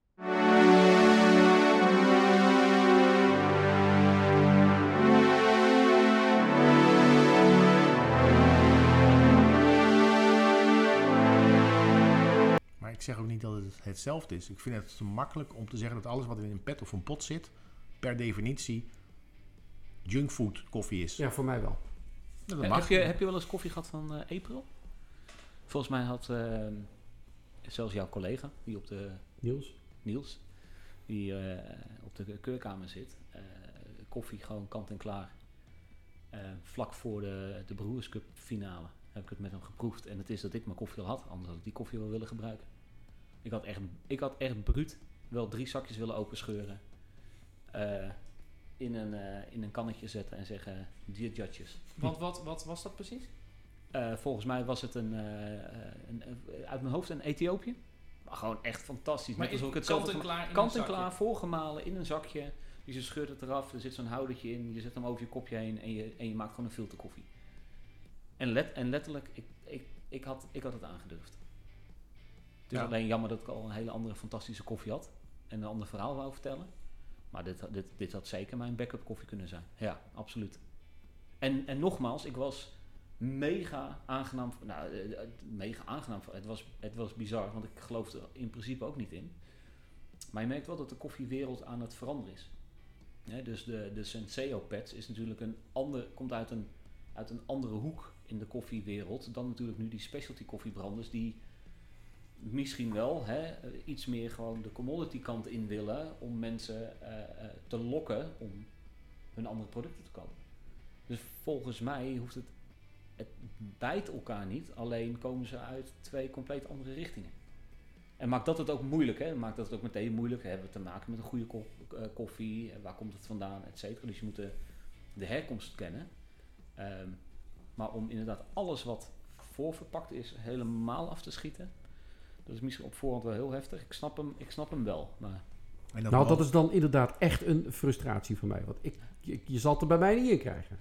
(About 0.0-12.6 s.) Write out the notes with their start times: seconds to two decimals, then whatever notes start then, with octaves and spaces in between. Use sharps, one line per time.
0.17 F#3 A3 D4 F#4
1.70 G3 C4 F#4
3.24 G2 D3 G3
4.76 A3 C4 F#4
6.31 D3 F#3 B3 E4 A4
7.84 E2 B2 A3 C4
9.37 A3 D4 G4
10.91 A2 E3 A3 C4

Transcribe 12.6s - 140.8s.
Maar ik zeg ook niet dat het hetzelfde is. Ik vind het te makkelijk om te zeggen dat alles wat in een pet of een pot zit, per definitie junkfood koffie is. Ja, voor mij wel. Dat mag. heb, je, heb je wel eens koffie gehad van eh April? Volgens mij had eh, zelfs jouw collega, die op de Niels? Niels, die eh, op de keurkamer zit, eh, koffie gewoon kant en klaar. Eh, vlak voor de, de Brewers Cup finale heb ik het met hem geproefd. En het is dat ik mijn koffie al had, anders had ik die koffie wel willen gebruiken. Ik had echt, ik had echt bruut wel drie zakjes willen openscheuren. eh, in, een, eh, in een kannetje zetten en zeggen, dear judges. Want wat, wat was dat precies? Volgens mij was het een, een, uit mijn hoofd een Ethiopië. Maar gewoon echt fantastisch. Net alsof ik het kant en klaar Kant en klaar, voorgemalen in een zakje. Dus je scheurt het eraf, er zit zo'n houdertje in. Je zet hem over je kopje heen en je, en je maakt gewoon een filterkoffie. En, let, en letterlijk, ik, ik, ik, had, ik had het aangedurfd. Het is Ja. alleen jammer dat ik al een hele andere fantastische koffie had. En een ander verhaal wou vertellen. Maar dit, dit, dit had zeker mijn backup koffie kunnen zijn. Ja, absoluut. En, en nogmaals, ik was mega aangenaam. Nou, eh, eh, mega aangenaam. Het was, het was bizar, want ik geloofde er in principe ook niet in. Maar je merkt wel dat de koffiewereld aan het veranderen is. Dus de, de Senseo pads is natuurlijk een ander, komt uit een, uit een andere hoek in de koffiewereld dan natuurlijk nu die specialty koffiebranders die misschien wel hè, iets meer gewoon de commodity kant in willen om mensen eh, eh, te lokken om hun andere producten te kopen. Dus volgens mij hoeft het, het bijt elkaar niet, alleen komen ze uit twee compleet andere richtingen. En maakt dat het ook moeilijk, hè? Maakt dat het ook meteen moeilijk. Hebben we te maken met een goede ko- eh, koffie? Waar komt het vandaan, et cetera. Dus je moet de, de herkomst kennen. Ehm, maar om inderdaad alles wat voorverpakt is helemaal af te schieten, dat is misschien op voorhand wel heel heftig. Ik snap hem, ik snap hem wel, maar En nou, dat is dan inderdaad echt een frustratie voor mij. Want ik, je, je zal het er bij mij niet in krijgen.